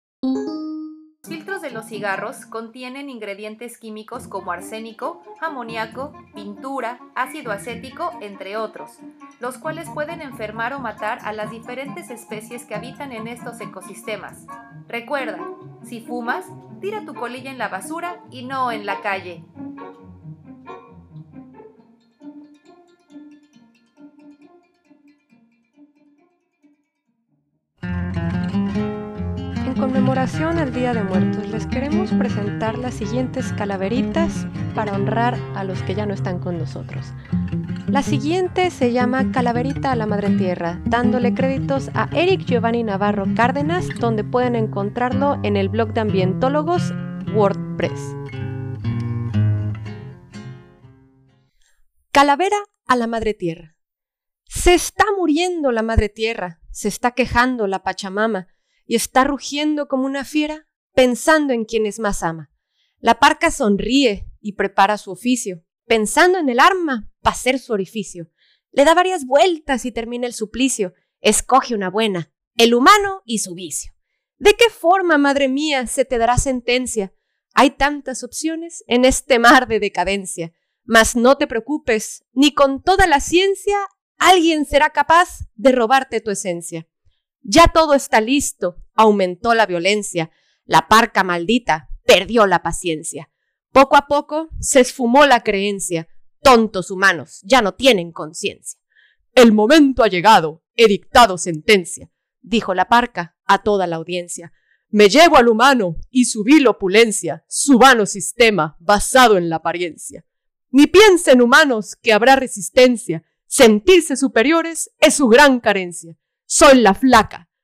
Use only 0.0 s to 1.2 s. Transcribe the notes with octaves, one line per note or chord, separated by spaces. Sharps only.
C4
G#4
D#4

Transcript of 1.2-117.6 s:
filtros de los cigarros contienen ingredientes químicos como arsénico, amoníaco, pintura, ácido acético, entre otros, los cuales pueden enfermar o matar a las diferentes especies que habitan en estos ecosistemas. Recuerda, si fumas, tira tu colilla en la basura y no en la calle. Conmemoración al Día de Muertos, les queremos presentar las siguientes calaveritas para honrar a los que ya no están con nosotros. La siguiente se llama Calaverita a la Madre Tierra, dándole créditos a Eric Giovanni Navarro Cárdenas, donde pueden encontrarlo en el blog de ambientólogos WordPress. Calavera a la Madre Tierra. Se está muriendo la Madre Tierra, se está quejando la Pachamama y está rugiendo como una fiera pensando en quienes más ama. La parca sonríe y prepara su oficio, pensando en el arma para hacer su orificio. Le da varias vueltas y termina el suplicio. Escoge una buena, el humano y su vicio. ¿De qué forma, madre mía, se te dará sentencia? Hay tantas opciones en este mar de decadencia. Mas no te preocupes, ni con toda la ciencia alguien será capaz de robarte tu esencia. Ya todo está listo, aumentó la violencia, la parca maldita perdió la paciencia. Poco a poco se esfumó la creencia, tontos humanos ya no tienen conciencia. El momento ha llegado, he dictado sentencia, dijo la parca a toda la audiencia. Me llevo al humano y su vil opulencia, su vano sistema basado en la apariencia. Ni piensen humanos que habrá resistencia, sentirse superiores es su gran carencia. Soy la flaca,